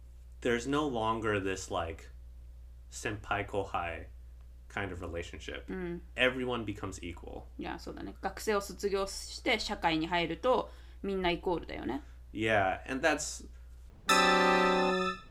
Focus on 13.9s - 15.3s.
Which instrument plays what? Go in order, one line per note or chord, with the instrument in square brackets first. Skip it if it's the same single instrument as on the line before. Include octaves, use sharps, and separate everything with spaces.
[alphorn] F#3 [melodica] C4 D4 [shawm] G4 [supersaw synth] D#6 E6 A6